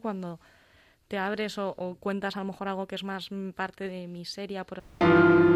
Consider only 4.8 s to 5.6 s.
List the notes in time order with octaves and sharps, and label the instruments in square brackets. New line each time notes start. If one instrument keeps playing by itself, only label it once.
[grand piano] G2 E3 F3 F4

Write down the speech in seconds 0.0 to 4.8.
Cuando te abres o, cuentas a lo mejor algo que es más parte de miseria, por